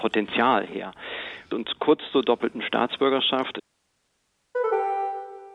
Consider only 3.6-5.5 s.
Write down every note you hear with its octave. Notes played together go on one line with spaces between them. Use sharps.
B4
A4
G4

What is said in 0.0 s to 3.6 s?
Potenzial her. Und kurz zur doppelten Staatsbürgerschaft.